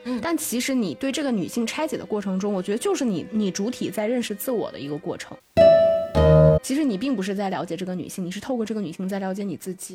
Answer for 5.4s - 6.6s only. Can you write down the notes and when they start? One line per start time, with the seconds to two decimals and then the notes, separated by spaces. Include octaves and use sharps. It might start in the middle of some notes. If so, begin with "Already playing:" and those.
5.57 D5 E5
6.15 D#2 D#5